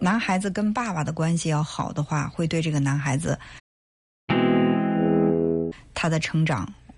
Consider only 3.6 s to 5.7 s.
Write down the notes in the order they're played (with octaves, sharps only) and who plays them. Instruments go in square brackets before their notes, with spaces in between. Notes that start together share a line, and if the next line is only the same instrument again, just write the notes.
[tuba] B2 [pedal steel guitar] E3 G#3 C4
[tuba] E2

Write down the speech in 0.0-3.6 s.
男孩子跟爸爸的关系要好的话，会对这个男孩子